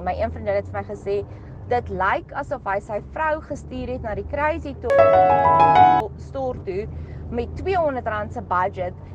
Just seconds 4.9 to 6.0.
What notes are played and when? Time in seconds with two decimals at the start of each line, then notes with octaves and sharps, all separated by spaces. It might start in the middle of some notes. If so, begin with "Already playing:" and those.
Already playing: C#5
4.98 E5
5.13 F#5
5.30 G#5
5.44 B5
5.60 G#5
5.75 F#5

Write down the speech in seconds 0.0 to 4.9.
My een vriendin het vir my gesê dit lyk asof hy sy vrou gestuur het na die crazy